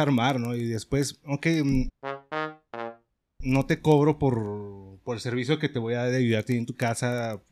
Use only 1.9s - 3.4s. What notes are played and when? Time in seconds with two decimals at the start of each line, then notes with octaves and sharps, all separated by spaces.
2.03 C#3
2.31 D#3
2.73 A#2